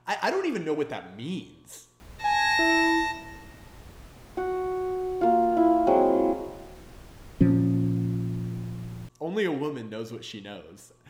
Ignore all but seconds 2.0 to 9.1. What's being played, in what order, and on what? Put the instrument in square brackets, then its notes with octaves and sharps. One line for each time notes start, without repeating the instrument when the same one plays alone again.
[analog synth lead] G#5 [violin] A5 A#6
[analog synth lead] E4
[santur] F#4
A#3 F4
E4
F#3 G#3 C4
[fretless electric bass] A#2 F3 C#4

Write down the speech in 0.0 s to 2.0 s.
I, I don't even know what that means.